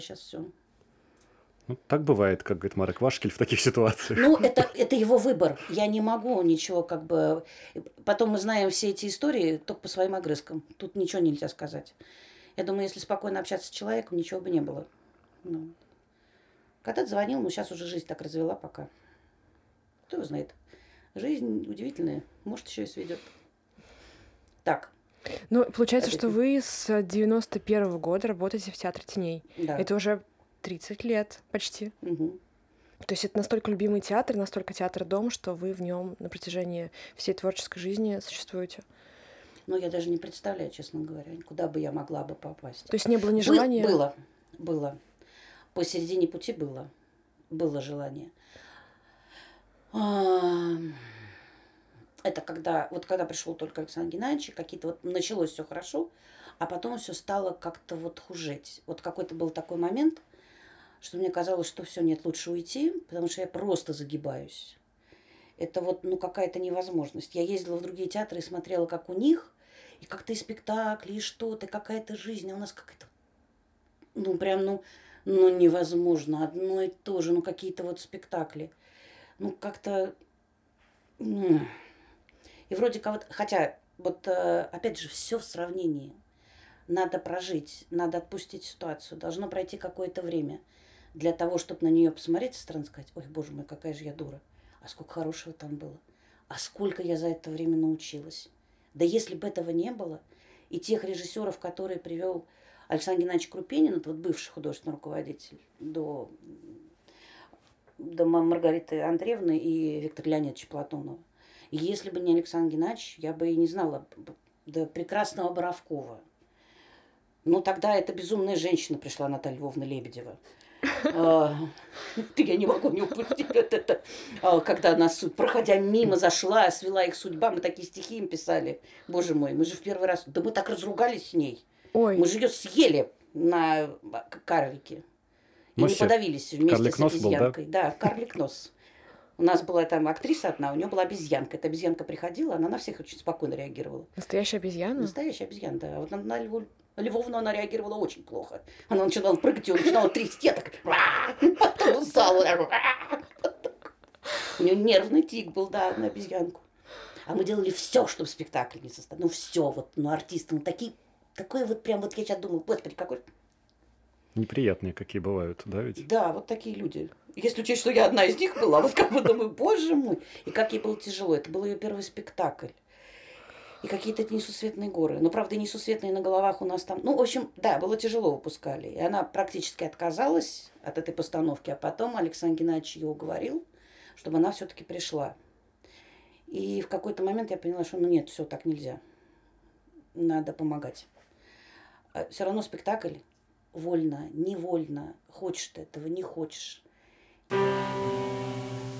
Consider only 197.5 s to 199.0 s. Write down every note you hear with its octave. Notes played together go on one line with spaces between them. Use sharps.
C3 G3 G4 A4
B2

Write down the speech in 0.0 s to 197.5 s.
сейчас все. Ну, так бывает, как говорит Марек Вашкель в таких ситуациях. Ну, это, это его выбор. Я не могу ничего как бы... Потом мы знаем все эти истории только по своим огрызкам. Тут ничего нельзя сказать. Я думаю, если спокойно общаться с человеком, ничего бы не было. Ну. Когда-то звонил, но сейчас уже жизнь так развела пока. Кто его знает. Жизнь удивительная. Может, еще и сведет. Так. Ну, получается, это... что вы с 91 -го года работаете в Театре теней. Да. Это уже 30 лет почти. Угу. То есть это настолько любимый театр, настолько театр-дом, что вы в нем на протяжении всей творческой жизни существуете. Ну, я даже не представляю, честно говоря, куда бы я могла бы попасть. То есть не было ни желания? Бы- было, было. Посередине пути было. Было желание. Это когда, вот когда пришел только Александр Геннадьевич, какие-то вот началось все хорошо, а потом все стало как-то вот хужеть. Вот какой-то был такой момент, что мне казалось, что все, нет, лучше уйти, потому что я просто загибаюсь. Это вот, ну, какая-то невозможность. Я ездила в другие театры и смотрела, как у них, и как-то и спектакли, и что-то, какая-то жизнь, а у нас какая-то, ну, прям, ну, ну, невозможно, одно и то же, ну, какие-то вот спектакли. Ну, как-то, и вроде как, хотя, вот, э, опять же, все в сравнении. Надо прожить, надо отпустить ситуацию, должно пройти какое-то время для того, чтобы на нее посмотреть со стороны сказать, ой, боже мой, какая же я дура. А сколько хорошего там было. А сколько я за это время научилась. Да если бы этого не было, и тех режиссеров, которые привел Александр Геннадьевич Крупенин, это вот бывший художественный руководитель, до, до Маргариты Андреевны и Виктора Леонидовича Платонова. И если бы не Александр Геннадьевич, я бы и не знала до прекрасного Боровкова. Ну, тогда эта безумная женщина пришла, Наталья Львовна Лебедева. А, я не могу не упустить это. А, когда нас, проходя мимо, зашла, свела их судьба, мы такие стихи им писали. Боже мой, мы же в первый раз, да мы так разругались с ней. Ой. Мы же ее съели на карлике. И не подавились вместе с обезьянкой. Был, да? да, карлик нос. У нас была там актриса одна, у нее была обезьянка. Эта обезьянка приходила, она на всех очень спокойно реагировала. Настоящая обезьяна? Настоящая обезьяна, да. Вот на, на Льву, Львовну она реагировала очень плохо. Она начинала прыгать, и начинала трясти, я так. У нее нервный тик был, да, на обезьянку. А мы делали все, чтобы спектакль не состоялся. Ну, все, вот, ну, артисты, ну, такие, такое вот прям, вот я сейчас думаю, господи, какой Неприятные какие бывают, да ведь? Да, вот такие люди. Если учесть, что я одна из них была, вот как бы думаю, боже мой. И как ей было тяжело. Это был ее первый спектакль. И какие-то несусветные горы. Но, правда, несусветные на головах у нас там... Ну, в общем, да, было тяжело выпускали. И она практически отказалась от этой постановки. А потом Александр Геннадьевич ее уговорил, чтобы она все-таки пришла. И в какой-то момент я поняла, что ну нет, все так нельзя. Надо помогать. А все равно спектакль вольно, невольно, хочешь ты этого, не хочешь.